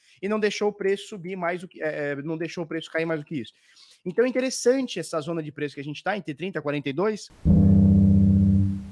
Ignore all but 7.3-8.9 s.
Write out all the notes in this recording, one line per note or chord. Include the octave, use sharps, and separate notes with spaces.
E2 G2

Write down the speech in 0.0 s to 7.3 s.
E não deixou o preço subir mais do que. É, não deixou o preço cair mais do que isso. Então é interessante essa zona de preço que a gente está, entre 30 e 42,